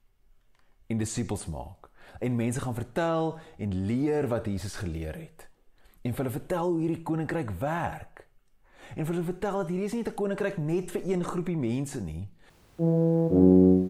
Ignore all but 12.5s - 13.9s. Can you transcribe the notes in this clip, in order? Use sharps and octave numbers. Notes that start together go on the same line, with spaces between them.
E3
F#2